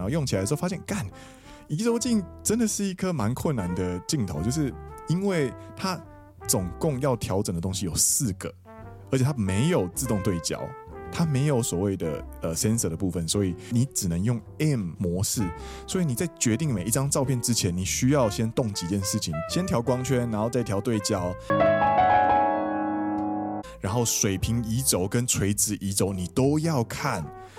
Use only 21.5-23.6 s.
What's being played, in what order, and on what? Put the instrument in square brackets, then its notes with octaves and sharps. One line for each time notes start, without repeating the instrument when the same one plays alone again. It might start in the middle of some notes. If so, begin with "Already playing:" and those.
Already playing: [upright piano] G#2 D#3 C#5
E5
G#5
F#5
G#5
F#5
G#5